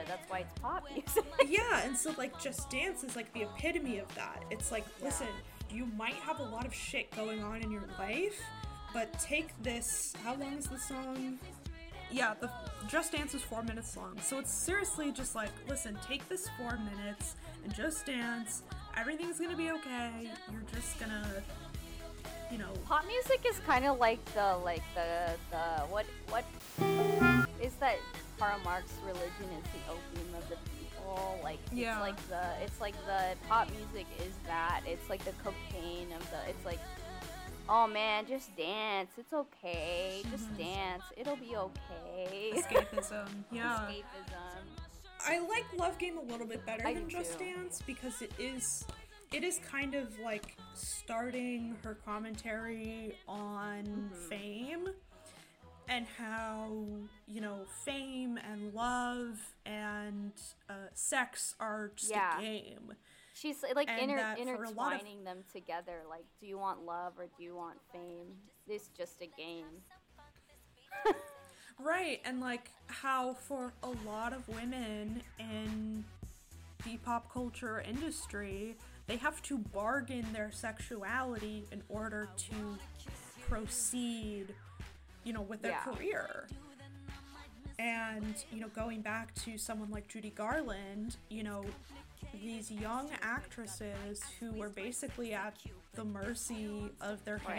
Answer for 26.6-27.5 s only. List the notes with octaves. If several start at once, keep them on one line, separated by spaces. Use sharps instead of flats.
E3 G4
G#4 F5
C#2 C3 B3 F4 C6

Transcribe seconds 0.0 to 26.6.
That's why it's pop music. Yeah, and so like Just Dance is like the epitome of that. It's like, listen, you might have a lot of shit going on in your life, but take this. How long is the song? Yeah, the Just Dance is four minutes long. So it's seriously just like, listen, take this four minutes and just dance. Everything's gonna be okay. You're just gonna, you know, pop music is kind of like the like the the what what